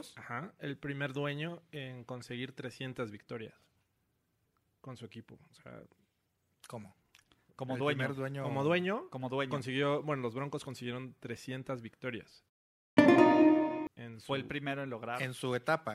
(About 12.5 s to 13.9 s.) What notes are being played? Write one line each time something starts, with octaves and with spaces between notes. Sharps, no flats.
D4
F4
D#4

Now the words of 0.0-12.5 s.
ajá, el primer dueño en conseguir 300 victorias con su equipo. O sea, ¿Cómo? Como El dueño. primer dueño. como dueño, Como dueño. consiguió, bueno, los Broncos consiguieron 300 victorias.